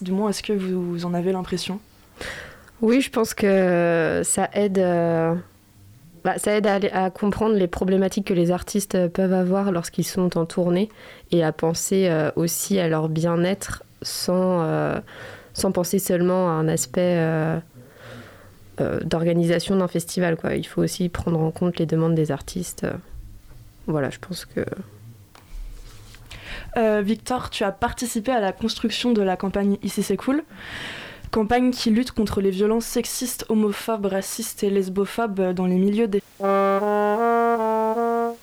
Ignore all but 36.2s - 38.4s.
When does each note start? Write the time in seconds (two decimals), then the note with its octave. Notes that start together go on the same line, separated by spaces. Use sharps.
36.41 G3
36.80 G#3
37.18 A#3
37.57 A3
37.95 A#3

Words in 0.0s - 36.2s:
Du moins, est-ce que vous en avez l'impression? Oui, je pense que ça aide, euh, bah, ça aide à, comprendre les problématiques que les artistes peuvent avoir lorsqu'ils sont en tournée et à penser euh, aussi à leur bien-être sans, euh, sans penser seulement à un aspect euh, euh, d'organisation d'un festival. Quoi. Il faut aussi prendre en compte les demandes des artistes. Voilà, je pense que Victor, tu as participé à la construction de la campagne Ici c'est cool campagne qui lutte contre les violences sexistes, homophobes, racistes et lesbophobes dans les milieux des